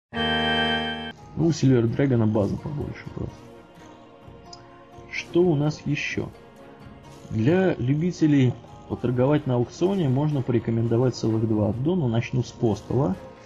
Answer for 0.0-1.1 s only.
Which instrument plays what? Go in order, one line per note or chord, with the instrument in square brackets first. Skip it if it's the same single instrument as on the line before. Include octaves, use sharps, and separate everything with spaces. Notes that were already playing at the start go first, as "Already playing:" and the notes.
[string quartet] D#2 A#3 A4 G5 G6 G#6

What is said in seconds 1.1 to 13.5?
Ну, у Silver Dragon база побольше просто. Что у нас еще? Для любителей поторговать на аукционе можно порекомендовать целых два аддона. Начну с Постала.